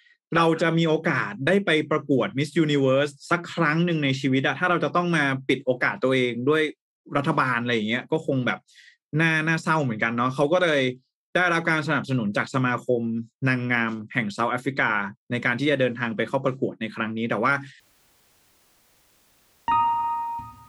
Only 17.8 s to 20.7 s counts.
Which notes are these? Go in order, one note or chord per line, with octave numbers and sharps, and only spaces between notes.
A#5 D#6